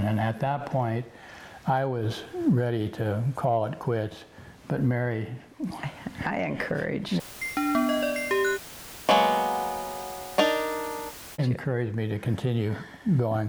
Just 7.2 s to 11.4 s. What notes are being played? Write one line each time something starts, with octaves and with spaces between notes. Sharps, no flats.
C7
D4
B3
D#5
D5
C7
G4
F#6
F#3 G#3 A#3 B3
D4 D#4 A#4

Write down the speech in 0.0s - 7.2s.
And at that point, I was ready to call it quits, but Mary I encouraged you.